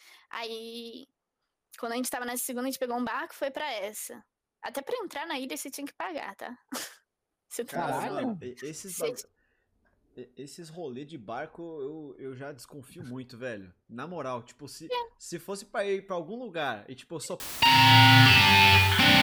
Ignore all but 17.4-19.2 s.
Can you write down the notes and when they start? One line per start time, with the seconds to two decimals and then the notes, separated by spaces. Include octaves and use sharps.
17.63 C4 A#5
18.26 G4 A5
19.00 C4 D4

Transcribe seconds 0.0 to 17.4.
Aí, quando a gente tava nessa segunda, a gente pegou um barco e foi pra essa. Até pra entrar na ilha, você tinha que pagar, tá? Você tem Caralho. esses, Cê- bagu- e- esses rolê de barco eu, eu já desconfio muito, velho. Na moral, tipo, se, se fosse pra ir pra algum lugar e, tipo, eu só